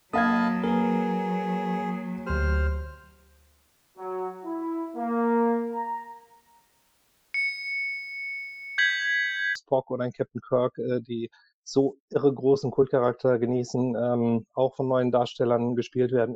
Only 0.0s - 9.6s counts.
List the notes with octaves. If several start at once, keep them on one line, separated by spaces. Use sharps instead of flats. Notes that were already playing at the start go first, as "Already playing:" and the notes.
F#3 A#3 D#5 F5 A5 B5 D#6 G#6
A#3 G#4 A#4 B4
D2 G4 C5 F6
F#3
E4
A#3
A#5
C#7
G6 G#6 B6 F#7